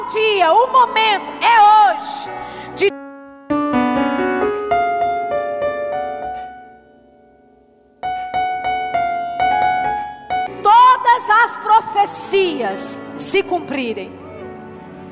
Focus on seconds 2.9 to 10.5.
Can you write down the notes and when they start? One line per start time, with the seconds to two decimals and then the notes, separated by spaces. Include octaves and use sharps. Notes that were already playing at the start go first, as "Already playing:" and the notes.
Already playing: C#4
3.50 D4
3.73 B3
3.96 C#4
4.18 F#4
4.41 G#4
4.71 F5
5.01 F5
5.31 D5
5.62 D5
5.92 F#5
6.22 F#5
8.03 F#5
8.34 F#5
8.64 F#5
8.94 F5
9.40 F#5
9.51 G#5
9.62 F#5
9.84 G#5
10.30 F#5